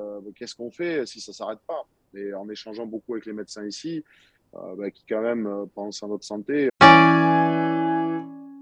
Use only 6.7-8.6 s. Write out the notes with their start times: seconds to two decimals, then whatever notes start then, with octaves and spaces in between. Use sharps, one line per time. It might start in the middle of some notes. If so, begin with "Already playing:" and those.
6.81 E3 C#4 D5 G#5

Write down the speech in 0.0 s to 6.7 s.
qu'est-ce qu'on fait si ça s'arrête pas? Et en échangeant beaucoup avec les médecins ici, bah, qui quand même euh, pense à notre santé.